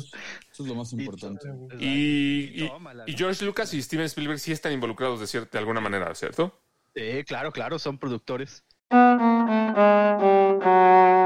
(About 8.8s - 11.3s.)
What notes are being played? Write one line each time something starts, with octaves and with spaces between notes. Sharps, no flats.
B3
A#3
A3
G#3
G3
F#3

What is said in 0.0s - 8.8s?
es lo más importante. Y. George Lucas y Steven Spielberg sí están involucrados de, cierta, de alguna manera, ¿cierto? Sí, claro, claro, son productores.